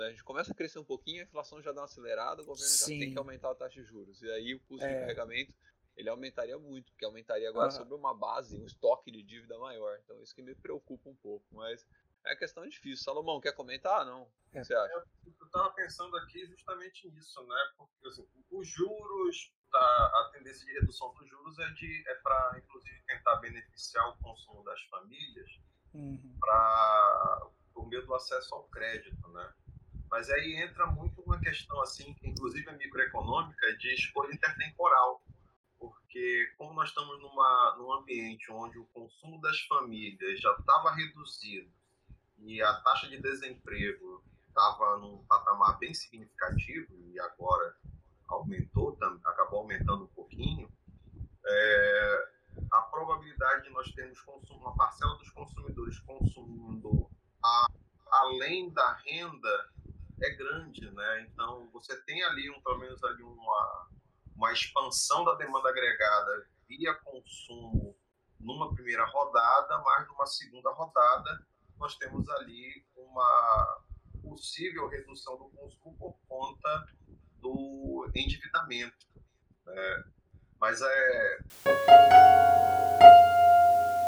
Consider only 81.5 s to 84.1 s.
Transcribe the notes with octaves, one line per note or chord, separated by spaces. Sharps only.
C#5
F5
F#5
F5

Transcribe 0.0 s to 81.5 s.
né? A gente começa a crescer um pouquinho, a inflação já dá uma acelerada, o governo Sim. já tem que aumentar a taxa de juros. E aí o custo é. de carregamento ele aumentaria muito, porque aumentaria agora uhum. sobre uma base, um estoque de dívida maior. Então isso que me preocupa um pouco, mas é questão difícil. Salomão, quer comentar? Não? O que você acha? Eu estava pensando aqui justamente nisso, né? Porque assim, os juros a, a tendência de redução dos juros é, de, é para, inclusive, tentar beneficiar o consumo das famílias uhum. para por meio do acesso ao crédito, né? Mas aí entra muito uma questão, assim, inclusive é microeconômica, de escolha intertemporal. Porque como nós estamos numa, num ambiente onde o consumo das famílias já estava reduzido e a taxa de desemprego estava num patamar bem significativo, e agora aumentou, acabou aumentando um pouquinho, é, a probabilidade de nós termos consumo, uma parcela dos consumidores consumindo a, além da renda é grande, né? Então você tem ali um, pelo menos ali uma, uma expansão da demanda agregada via consumo numa primeira rodada, mas numa segunda rodada nós temos ali uma possível redução do consumo por conta do endividamento. Né? Mas é,